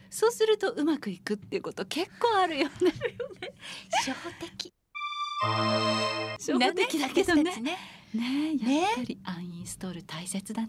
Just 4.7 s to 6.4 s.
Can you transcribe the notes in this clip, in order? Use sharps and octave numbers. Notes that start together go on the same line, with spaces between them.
D6
A2 D#5 C6 E7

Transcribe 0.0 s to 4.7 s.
そうするとうまくいくっていうこと結構あるよね。初歩的。